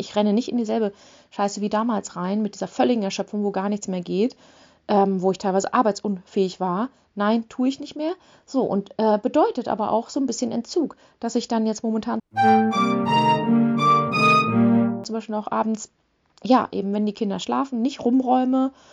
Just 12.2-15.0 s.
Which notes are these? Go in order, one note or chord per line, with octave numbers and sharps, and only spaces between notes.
A2 A3 G5
C3 G3 A#3 D6
C3 D#3 A3 A#5
D3 G3 A#3
D3 G3 A#3 D6
C3 D#3 A3 D#6
A#2 G3 A#3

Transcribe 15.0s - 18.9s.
zum Beispiel auch abends, ja, eben wenn die Kinder schlafen, nicht rumräume